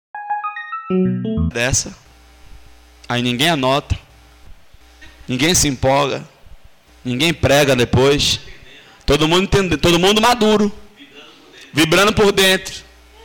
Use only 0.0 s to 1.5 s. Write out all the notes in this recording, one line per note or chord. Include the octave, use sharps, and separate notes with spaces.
G#5
G#5
D#6
A#6
E6
F#3
B2
A3
E2